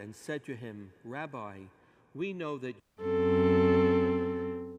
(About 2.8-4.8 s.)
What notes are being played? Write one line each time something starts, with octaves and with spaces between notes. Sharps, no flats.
F#2 C4 A4